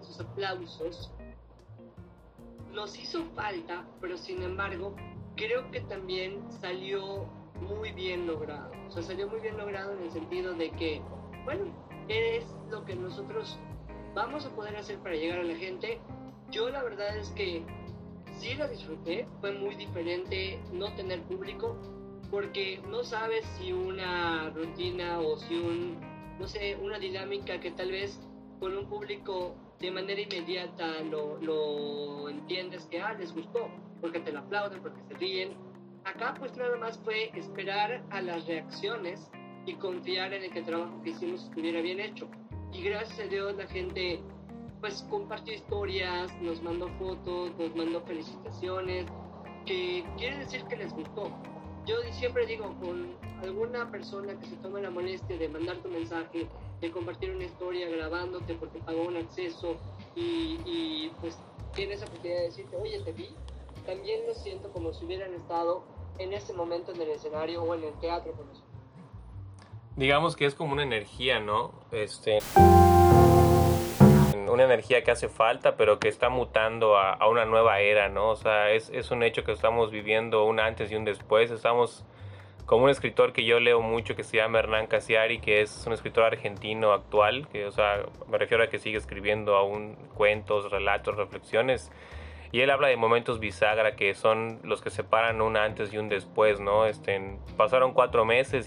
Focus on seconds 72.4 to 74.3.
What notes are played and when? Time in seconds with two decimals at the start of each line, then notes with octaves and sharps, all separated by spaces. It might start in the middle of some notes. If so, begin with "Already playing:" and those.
72.56 F2 G3 F4 G5
73.11 D#1
74.00 D2 G#2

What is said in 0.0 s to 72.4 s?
sus aplausos, nos hizo falta, pero sin embargo, creo que también salió muy bien logrado. O sea, salió muy bien logrado en el sentido de que, bueno, es lo que nosotros vamos a poder hacer para llegar a la gente. Yo la verdad es que sí la disfruté, fue muy diferente no tener público, porque no sabes si una rutina o si un, no sé, una dinámica que tal vez con un público de manera inmediata lo, lo entiendes que, ah, les gustó, porque te lo aplauden, porque se ríen, acá pues nada más fue esperar a las reacciones y confiar en el que el trabajo que hicimos estuviera bien hecho. Y gracias a Dios la gente pues compartió historias, nos mandó fotos, nos mandó felicitaciones, que quiere decir que les gustó. Yo siempre digo, con alguna persona que se tome la molestia de mandar tu mensaje, de compartir una historia grabándote porque pagó un acceso y, y pues tiene esa oportunidad de decirte, oye, te vi, también lo siento como si hubieran estado en ese momento en el escenario o en el teatro con nosotros. Digamos que es como una energía, ¿no? Este,